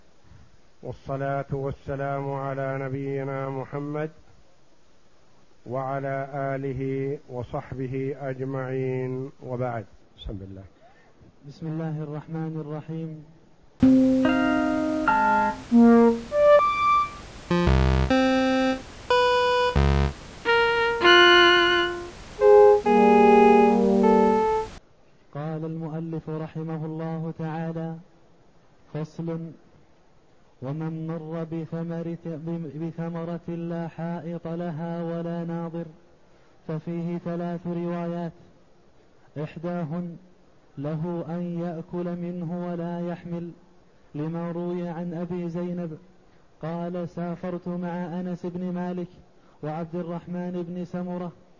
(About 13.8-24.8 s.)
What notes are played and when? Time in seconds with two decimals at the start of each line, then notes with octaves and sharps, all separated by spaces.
13.83 C4
14.25 D#4 F5
15.08 G#3 A5 F6
15.71 A#3
16.31 D5
16.59 D6
17.51 F3
17.67 C2
18.10 C4
19.10 B4
19.76 C#2
20.46 A#4
21.01 F4 F#6
22.41 G#4 C5
22.86 G3 A#3 G#4
24.04 A4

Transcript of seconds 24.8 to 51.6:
قال المؤلف رحمه الله تعالى فصل ومن مر بثمرة, بثمرة لا حائط لها ولا ناظر. ففيه ثلاث روايات. إحداهن له أن يأكل منه ولا يحمل لما روي عن أبي زينب قال سافرت مع أنس بن مالك وعبد الرحمن بن سمرة